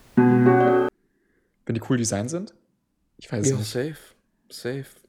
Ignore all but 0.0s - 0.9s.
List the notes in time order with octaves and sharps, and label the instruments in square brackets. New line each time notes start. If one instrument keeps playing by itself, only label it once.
[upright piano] B2 [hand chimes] F#4
[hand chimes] F#4
[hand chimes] C#4 C#5 [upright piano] F#4
[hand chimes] D4 D5
A4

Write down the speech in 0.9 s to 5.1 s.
Wenn die cool Design sind? Ich weiß es nicht. safe. Safe.